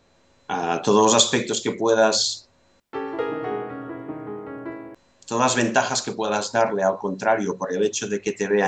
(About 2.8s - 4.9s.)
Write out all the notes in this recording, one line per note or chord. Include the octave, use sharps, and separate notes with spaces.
C#4 G4 A4
E4
G#4 A#4
D#3
F#4 G#4
G#3
C#4
E4
D#3
G#3
C#4
E4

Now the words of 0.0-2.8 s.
todos los aspectos que puedas,